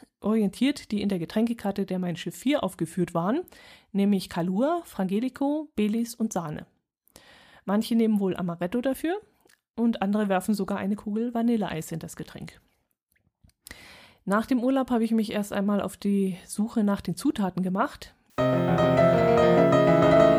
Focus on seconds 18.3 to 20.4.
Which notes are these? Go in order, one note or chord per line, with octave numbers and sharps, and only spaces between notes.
C3 D#5
F3 D#5
E2
C3 D#5
F3 E5
A#3
E5
A#3
F3 D#5
C#3 E5
C#3 D#5
E3 E5
C#2 D#5
E5
A3 D#5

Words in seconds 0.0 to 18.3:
orientiert, die in der Getränkekarte der Mein Schiff 4 aufgeführt waren, nämlich Kalua, Frangelico, Belis und Sahne. Manche nehmen wohl Amaretto dafür und andere werfen sogar eine Kugel Vanilleeis in das Getränk. Nach dem Urlaub habe ich mich erst einmal auf die Suche nach den Zutaten gemacht.